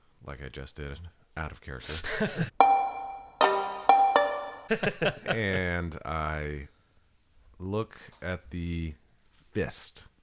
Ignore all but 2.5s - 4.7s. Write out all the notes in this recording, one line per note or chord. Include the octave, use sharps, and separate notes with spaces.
G5
G3 G4 D#5
G5
D5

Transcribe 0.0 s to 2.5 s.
like I just did, out of character.